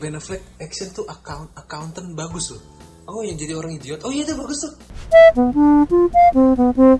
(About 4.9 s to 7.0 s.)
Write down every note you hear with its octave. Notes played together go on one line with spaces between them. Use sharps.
E5
B3
D4
F4
F5
C4
B3
C4